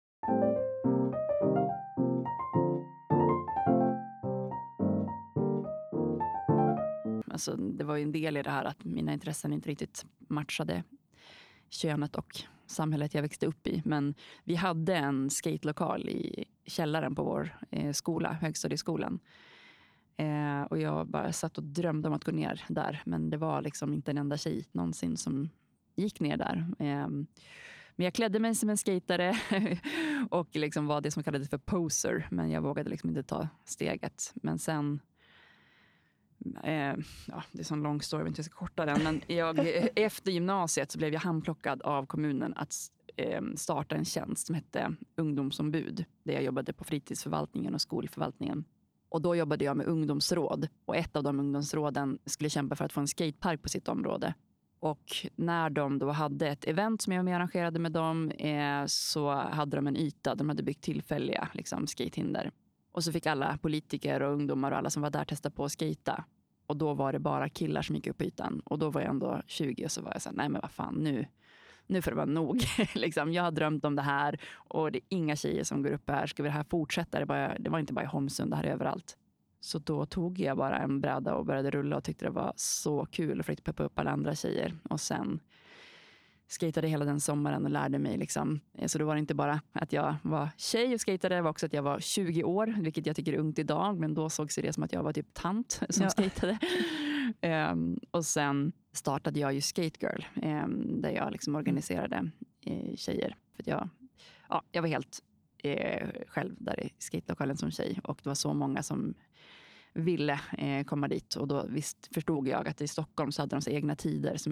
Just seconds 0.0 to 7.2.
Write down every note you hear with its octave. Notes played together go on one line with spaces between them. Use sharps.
A5
A2 G3 C4 G5
D5
C5
C3 G3 A#3
D#5
D5
C3 D#3 G3 D#5
F5
G5
C3 F3 A#3
A#5
C6
D3 F3 C4 A#5
F2 D3 F3 A#3 A5
A#5
C6
A5
G5
C3 F3 A3 C4 F5
G5
C3 G3 C4
A#5
G2 D#3 A3 C4
A#5
D3 G3 A#3
D#5
F2 D#3 A#3
A5
G5
D3 F3 A3 A5
G5
F5
D#5
A2